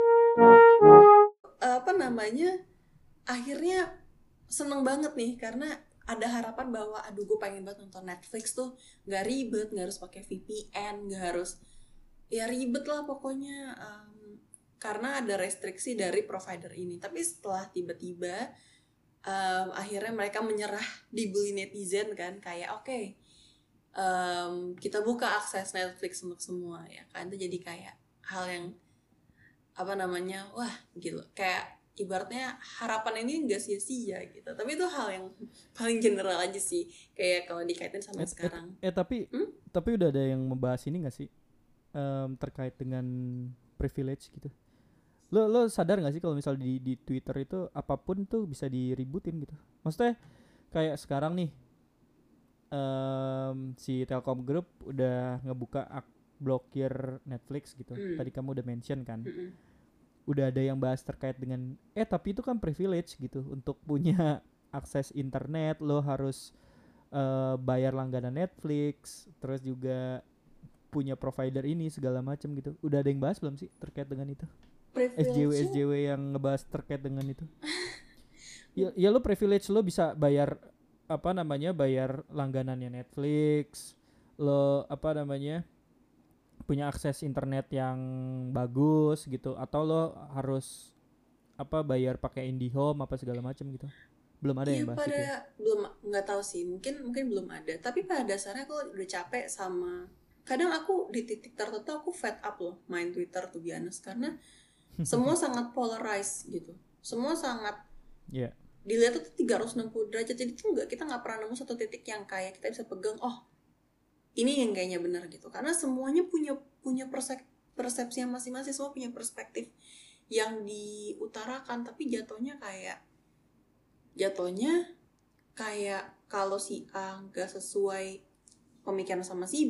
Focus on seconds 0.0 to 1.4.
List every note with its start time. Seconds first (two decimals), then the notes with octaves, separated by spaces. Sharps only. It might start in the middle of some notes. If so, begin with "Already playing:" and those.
Already playing: A#4
0.37 A#1 A#2 F#3 A#3 A#4
0.81 D#2 D#3 F#3 G#4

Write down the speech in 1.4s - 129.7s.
eh, apa namanya, akhirnya seneng banget nih karena ada harapan bahwa aduh gue pengen banget nonton Netflix tuh. Nggak ribet nggak harus pakai VPN nggak harus ya ribet lah pokoknya em, karena ada restriksi dari provider ini. Tapi setelah tiba-tiba em, akhirnya mereka menyerah dibully netizen kan kayak oke em, kita buka akses Netflix untuk semua ya kan. Itu jadi kayak hal yang apa namanya wah gitu. Kayak ibaratnya harapan ini enggak sia-sia gitu. Tapi itu hal yang paling general aja sih kayak kalau dikaitin sama Eh, eh, sekarang. eh tapi Hmm? tapi udah ada yang membahas ini gak sih? Em, terkait dengan privilege gitu lo lo sadar gak sih kalau misal di di Twitter itu apa pun tuh bisa diributin gitu? Maksudnya kayak sekarang nih em, si Telkom Group udah ngebuka ak- blokir Netflix gitu. Hmm. tadi kamu udah mention kan. Mm-mm. udah ada yang bahas terkait dengan eh tapi itu kan privilege gitu untuk punya akses internet. Lo harus eh, bayar langganan Netflix terus juga punya provider ini segala macam gitu. Udah ada yang bahas belum sih terkait dengan itu SJW SJW yang ngebahas terkait dengan itu? Ya ya lo privilege lo bisa bayar apa namanya bayar langganannya Netflix lo apa namanya punya akses internet yang bagus gitu atau lo harus apa bayar pakai IndiHome apa segala macam gitu? Belum ada Iya yang bahas pada itu ya? belum nggak tahu sih mungkin mungkin belum ada. Tapi pada dasarnya aku udah capek sama kadang aku di titik tertentu aku fed up loh main Twitter tuh biasa karena semua sangat polarized gitu. Semua sangat Iya. dilihat tuh 360 derajat. Jadi tuh nggak kita nggak pernah nemu satu titik yang kayak kita bisa pegang oh ini yang kayaknya benar gitu. Karena semuanya punya punya persep, persepsi yang masing-masing. Semua punya perspektif yang diutarakan. Tapi jatuhnya kayak jatuhnya kayak kalau si A nggak sesuai pemikiran sama si